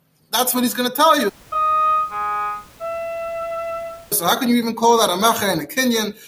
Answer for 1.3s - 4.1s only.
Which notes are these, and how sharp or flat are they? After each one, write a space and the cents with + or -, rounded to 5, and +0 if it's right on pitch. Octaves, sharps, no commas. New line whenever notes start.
D#5 +0
G#3 +0
E5 +25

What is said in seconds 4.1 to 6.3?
So how can you even call that a Mecha and a Kinyan?